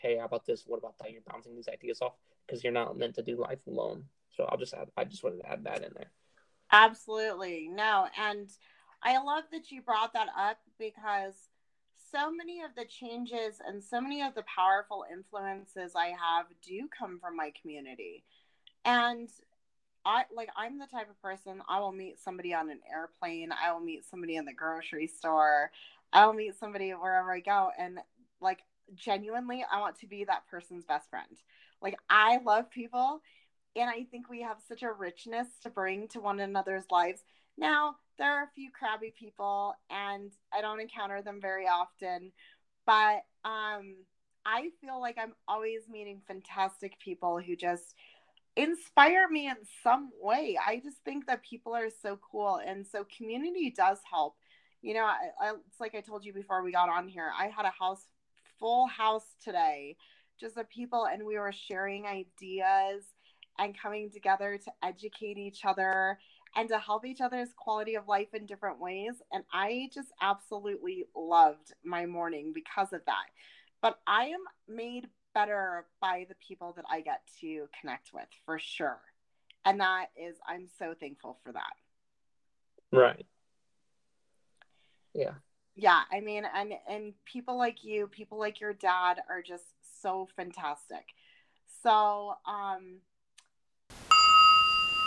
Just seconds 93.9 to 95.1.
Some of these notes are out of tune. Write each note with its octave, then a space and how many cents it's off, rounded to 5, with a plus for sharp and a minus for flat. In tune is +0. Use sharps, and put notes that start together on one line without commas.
D#6 +40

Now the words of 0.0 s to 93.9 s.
hey, how about this? What about that? You're bouncing these ideas off because you're not meant to do life alone. So I'll just add, I just wanted to add that in there. Absolutely. No. And I love that you brought that up because so many of the changes and so many of the powerful influences I have do come from my community. And I like I'm the type of person I will meet somebody on an airplane, I will meet somebody in the grocery store, I'll meet somebody wherever I go and like genuinely, I want to be that person's best friend. Like, I love people, and I think we have such a richness to bring to one another's lives. Now, there are a few crabby people, and I don't encounter them very often, but um, I feel like I'm always meeting fantastic people who just inspire me in some way. I just think that people are so cool, and so community does help. You know, I, I, it's like I told you before we got on here. I had a house full house today, just the people, and we were sharing ideas and coming together to educate each other and to help each other's quality of life in different ways. And I just absolutely loved my morning because of that. But I am made better by the people that I get to connect with for sure. And that is, I'm so thankful for that. Right. Yeah. Yeah. I mean, and, and people like you, people like your dad are just so fantastic. So, um,